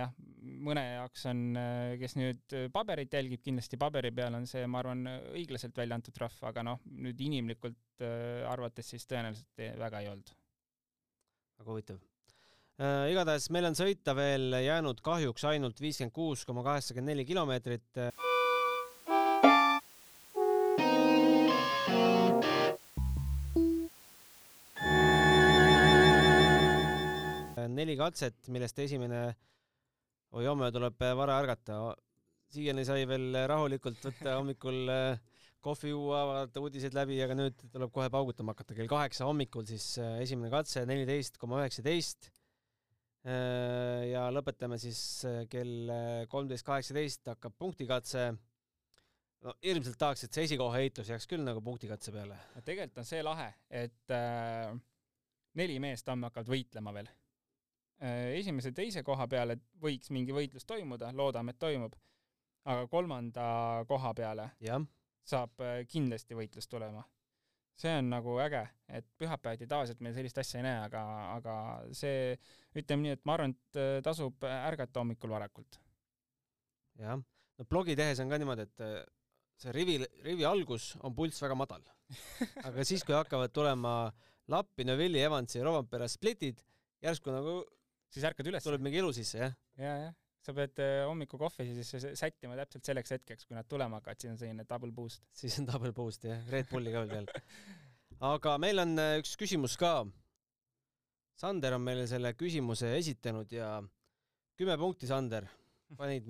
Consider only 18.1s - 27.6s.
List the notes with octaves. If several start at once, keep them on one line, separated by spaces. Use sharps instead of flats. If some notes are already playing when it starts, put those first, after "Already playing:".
B4 D6
E4 G4
C#4 F5 A5 D6
F#4 G#4
D#3 B3 C4 D#4
C#5 C6
C3 F#3 A#3
A#2 D#3 G4 C#5
C2
C#2
E4
D2 D#3 F#4 G#5 A6